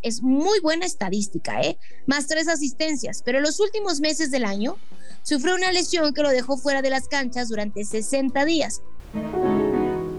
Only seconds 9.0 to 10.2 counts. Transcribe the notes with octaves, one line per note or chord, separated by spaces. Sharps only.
D#3 A3 D#4
F#4
C#3 G#3 D#4 E4 A4 C#5
G#4
E3 G#3 B3 D#4 F#4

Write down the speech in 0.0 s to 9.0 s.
Es muy buena estadística, ¿eh? Más tres asistencias. Pero en los últimos meses del año sufrió una lesión que lo dejó fuera de las canchas durante 60 días.